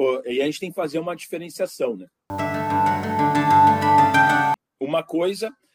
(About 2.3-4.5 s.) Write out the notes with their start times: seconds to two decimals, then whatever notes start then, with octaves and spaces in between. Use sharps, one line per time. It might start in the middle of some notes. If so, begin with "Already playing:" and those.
Already playing: G2 D5
2.38 D3 E5
2.54 A3
2.70 G2
2.86 F#3 F#5
3.03 A3
3.19 D3
3.35 D3 A5
3.50 G2
3.67 A3
3.81 D4 B5
3.98 C#3 A5
4.14 C#3 G5
4.29 D4 F#5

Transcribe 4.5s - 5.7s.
Uma coisa